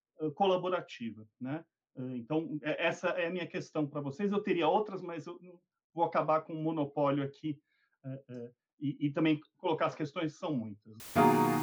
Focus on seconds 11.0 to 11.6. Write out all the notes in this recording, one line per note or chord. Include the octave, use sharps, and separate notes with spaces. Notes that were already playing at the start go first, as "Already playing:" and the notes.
B2 D#3 F#3 A#3 F4 G#4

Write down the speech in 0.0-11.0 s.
uh, colaborativa, né? Então, é, essa é a minha questão para vocês. Eu teria outras, mas eu vou acabar com um monopólio aqui e, e, também colocar as questões, são muitas.